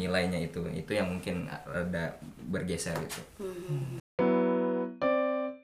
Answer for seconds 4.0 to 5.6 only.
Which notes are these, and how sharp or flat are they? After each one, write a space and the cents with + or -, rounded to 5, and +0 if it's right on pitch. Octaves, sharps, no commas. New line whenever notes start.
F#3 +20 B3 +0 E4 +10
C4 +0 D5 +0